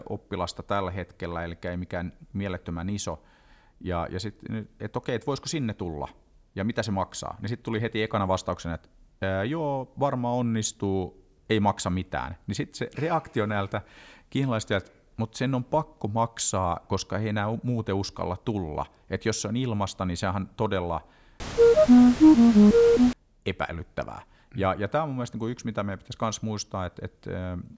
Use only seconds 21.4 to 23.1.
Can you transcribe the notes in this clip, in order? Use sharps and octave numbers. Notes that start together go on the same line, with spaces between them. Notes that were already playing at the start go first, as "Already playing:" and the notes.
A#4
D#5
B3
D#4
A#3
G#3
A#4
B3